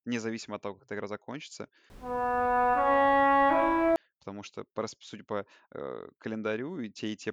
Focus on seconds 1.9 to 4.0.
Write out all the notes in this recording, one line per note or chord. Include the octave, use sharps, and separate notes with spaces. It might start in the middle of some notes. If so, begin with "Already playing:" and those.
B3
C#4
E4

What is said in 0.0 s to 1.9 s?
Независимо от того, как эта игра закончится.